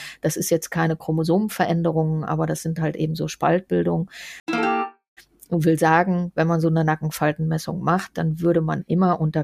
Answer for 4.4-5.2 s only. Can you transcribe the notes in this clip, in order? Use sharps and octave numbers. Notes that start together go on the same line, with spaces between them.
A#3 E4 G4 A4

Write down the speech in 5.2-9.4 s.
und will sagen, wenn man so eine Nackenfaltenmessung macht, dann würde man immer, und da